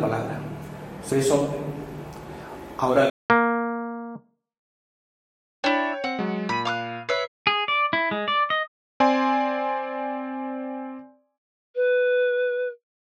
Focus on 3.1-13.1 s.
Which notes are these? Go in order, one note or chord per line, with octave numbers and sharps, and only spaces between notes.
A#3
D4 E4 C#5 G5
C4 F#5
F#3 G#3
A#2 B5 D#7
F5 D6 F#6
B4 C#5 E5 C7
G#4
D5
E4
G#3
D5
D#5
C4 D5 G#5 C6
B4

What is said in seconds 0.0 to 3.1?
palabra. es hombre. Ahora